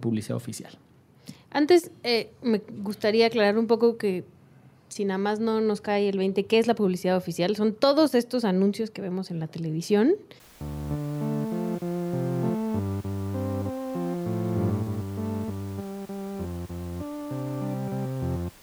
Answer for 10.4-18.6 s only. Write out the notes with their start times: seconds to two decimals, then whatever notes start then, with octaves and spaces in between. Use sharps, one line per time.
10.60 D2
10.91 D3
11.21 A3
11.51 F3
11.82 F3
12.13 C3
12.43 A3
12.74 G2
13.04 G2
13.34 C4
13.65 C4
13.95 F3
14.26 A2
14.56 G2
14.86 G2
15.17 A3
15.48 G2
15.78 G3
16.09 G3
16.39 F2
16.69 F2
17.00 D4
17.31 C3
17.61 G3
17.92 C3
18.22 F2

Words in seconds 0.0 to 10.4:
publicidad oficial. Antes, eh, me gustaría aclarar un poco que si nada más no nos cae el 20, ¿qué es la publicidad oficial? Son todos estos anuncios que vemos en la televisión